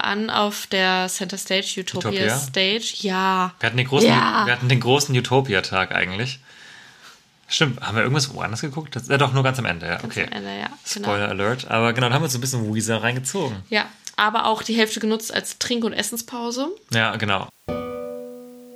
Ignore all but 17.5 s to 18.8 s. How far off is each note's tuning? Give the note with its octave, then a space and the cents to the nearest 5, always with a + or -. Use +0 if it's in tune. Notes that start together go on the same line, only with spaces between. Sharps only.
B3 -5 D5 -5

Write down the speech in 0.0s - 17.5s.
an auf der Center Stage, Utopia, Utopia? Stage. Ja. Wir hatten den großen, Ja. wir hatten den großen Utopia-Tag eigentlich. Stimmt, haben wir irgendwas woanders geguckt? Das, ja, doch, nur ganz am Ende, ja. Okay. am Ende, ja, genau. Spoiler Alert. Aber genau, da haben wir uns ein bisschen Weezer reingezogen. Ja. Aber auch die Hälfte genutzt als Trink- und Essenspause. Ja, genau.